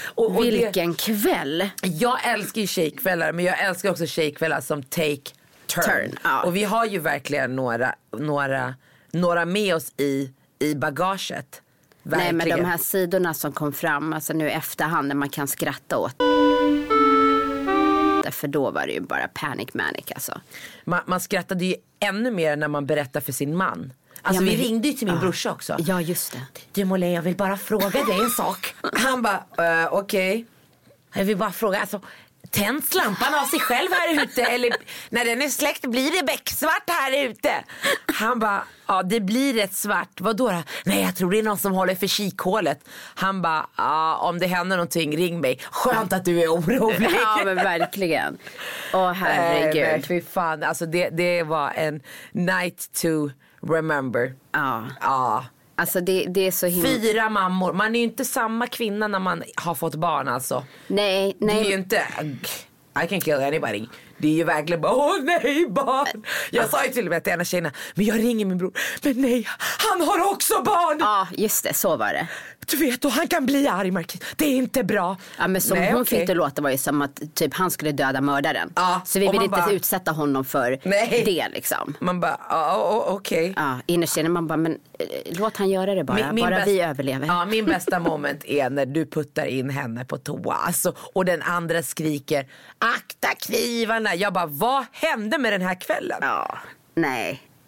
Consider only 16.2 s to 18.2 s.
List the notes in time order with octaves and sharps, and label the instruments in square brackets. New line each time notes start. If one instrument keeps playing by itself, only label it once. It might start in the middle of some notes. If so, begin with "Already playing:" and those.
Already playing: [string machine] D4 [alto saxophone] B4
[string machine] C#4 [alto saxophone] A4
[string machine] D#4 [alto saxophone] G4